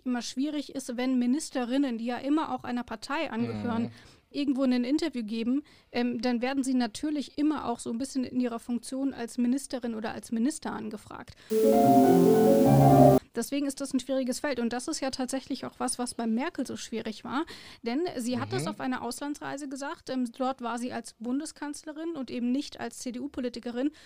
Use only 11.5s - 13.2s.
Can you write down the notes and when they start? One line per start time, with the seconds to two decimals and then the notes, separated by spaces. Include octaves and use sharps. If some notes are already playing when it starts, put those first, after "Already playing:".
Already playing: A3
11.63 C#4
11.72 F5
11.83 C3
12.03 F3 F#5
12.25 A3
12.34 F#5
12.45 C#4
12.65 C#2 G5
12.81 F5
12.85 C3 D5
12.96 D#5